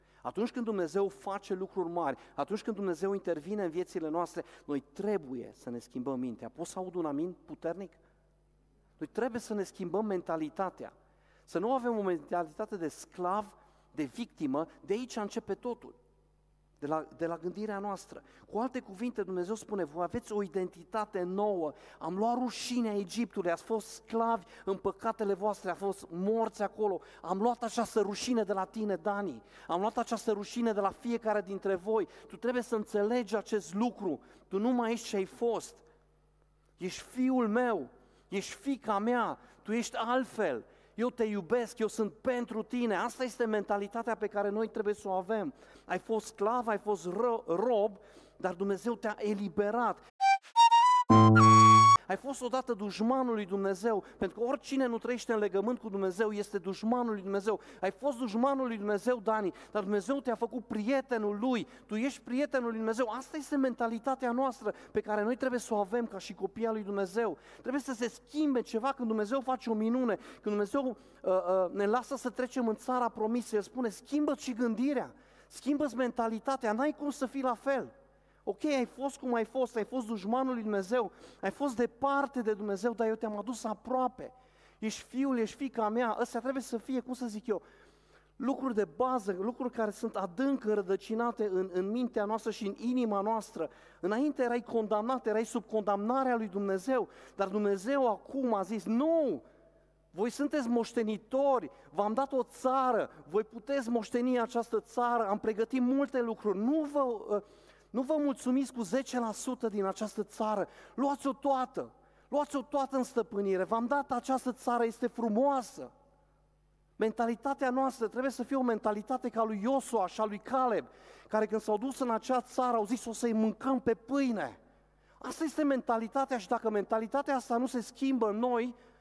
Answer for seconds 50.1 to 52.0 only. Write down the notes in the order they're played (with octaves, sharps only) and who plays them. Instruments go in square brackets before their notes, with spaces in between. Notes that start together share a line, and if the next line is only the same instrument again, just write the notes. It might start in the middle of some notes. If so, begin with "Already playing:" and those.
[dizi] G5
A#5
A#5
B5
[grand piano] A2 [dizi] C6
[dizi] F6
C#6